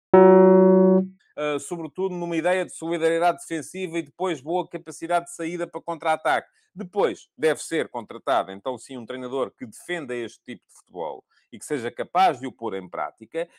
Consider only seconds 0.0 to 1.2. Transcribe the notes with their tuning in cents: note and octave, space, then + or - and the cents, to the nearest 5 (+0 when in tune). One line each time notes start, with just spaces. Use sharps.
F#3 +30 F4 +0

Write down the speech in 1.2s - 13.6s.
uh, sobretudo, numa ideia de solidariedade defensiva e depois boa capacidade de saída para contra-ataque. Depois, deve ser contratado, então sim, um treinador que defenda este tipo de futebol e que seja capaz de o pôr em prática.